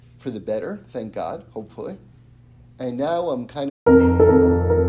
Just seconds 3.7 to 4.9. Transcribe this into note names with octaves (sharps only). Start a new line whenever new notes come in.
F2 A#4
A4
F2 A#4
A#4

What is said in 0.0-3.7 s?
for the better, thank God, hopefully and now I'm kind